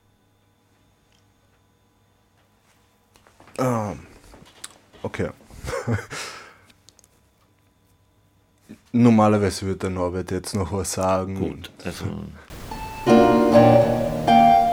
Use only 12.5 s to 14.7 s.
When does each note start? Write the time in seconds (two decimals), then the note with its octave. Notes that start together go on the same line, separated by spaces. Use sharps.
12.71 A5
13.06 A#3 D4 D#4 F4 F#4
13.52 E2 A#2 D4 D#4 C#5 G5
13.82 D#2
14.27 A#3 F5 G5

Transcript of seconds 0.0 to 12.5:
Ah, okay. Normalerweise würde der Norbert jetzt noch was sagen. Gut, also